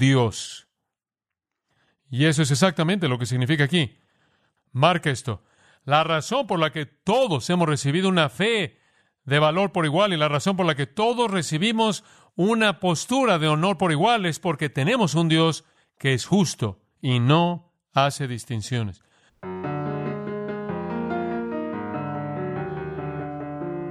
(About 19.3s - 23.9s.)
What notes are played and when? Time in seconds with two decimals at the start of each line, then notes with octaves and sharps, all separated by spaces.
19.43 F#2
19.64 D3
19.86 G#3
20.06 G#3
20.27 G#3
20.48 G#3
20.69 F2
20.90 A#3
21.10 F4
21.31 A#3
21.51 D#4
21.73 G#2
21.94 D3
22.15 D3
22.36 F#3
22.56 D#2
22.77 D#2
22.98 D3
23.19 D3
23.40 D3
23.61 F3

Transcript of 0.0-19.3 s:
Dios. Y eso es exactamente lo que significa aquí. Marca esto. La razón por la que todos hemos recibido una fe de valor por igual y la razón por la que todos recibimos una postura de honor por igual es porque tenemos un Dios que es justo y no hace distinciones.